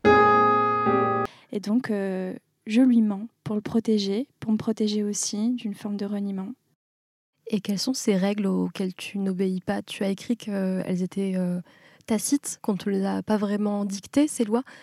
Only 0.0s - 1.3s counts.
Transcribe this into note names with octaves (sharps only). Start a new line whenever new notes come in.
A#2 G#3 C4 G#4
A#2 G#3 C4 G4